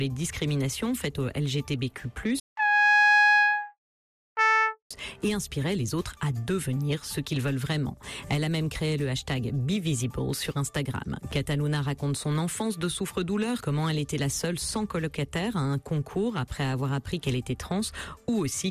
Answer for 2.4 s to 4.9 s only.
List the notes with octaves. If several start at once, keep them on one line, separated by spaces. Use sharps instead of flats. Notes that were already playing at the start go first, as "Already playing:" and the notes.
G#5
A4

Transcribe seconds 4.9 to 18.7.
et inspirait les autres à devenir ce qu'ils veulent vraiment elle a même créé le hashtag BeVisible sur Instagram. Cataluna raconte son enfance de souffre-douleur, comment elle était la seule sans colocataire à un concours après avoir appris qu'elle était trans, ou aussi